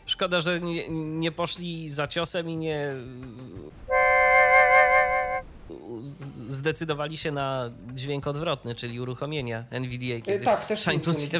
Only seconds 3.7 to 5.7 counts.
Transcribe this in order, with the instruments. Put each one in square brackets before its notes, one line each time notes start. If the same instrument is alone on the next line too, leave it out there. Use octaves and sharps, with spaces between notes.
[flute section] C5 D5 F#5